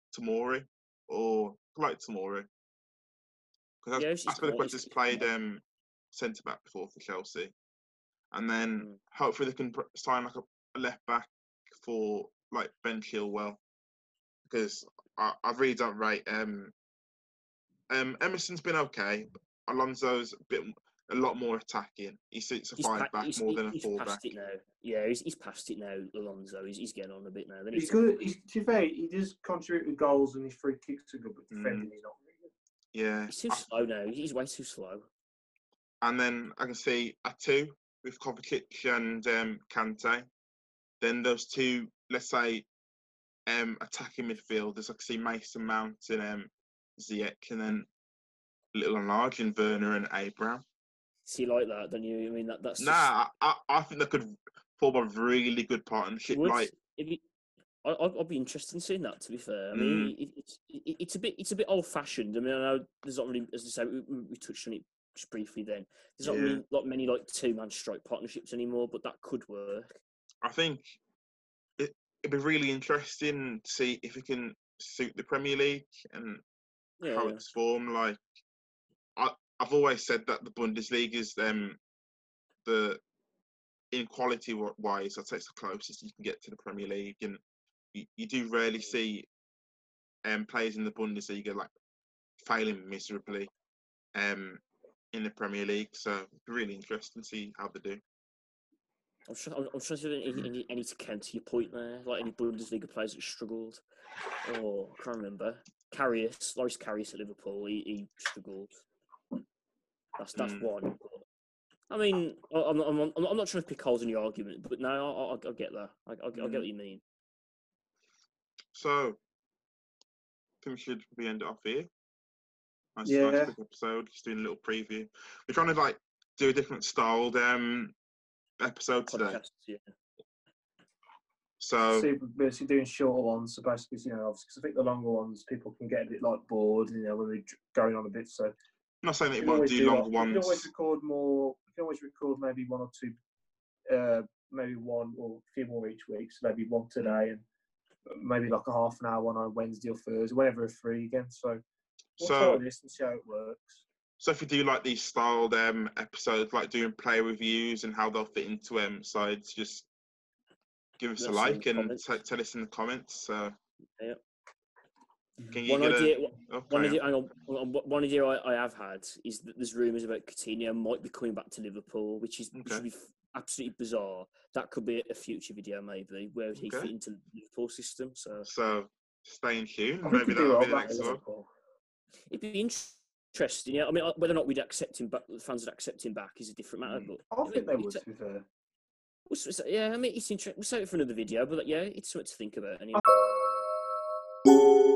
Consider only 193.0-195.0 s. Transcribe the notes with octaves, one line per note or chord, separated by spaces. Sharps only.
C5 D#5 C#6 E6
C#4 G4 G#4 F#5 A5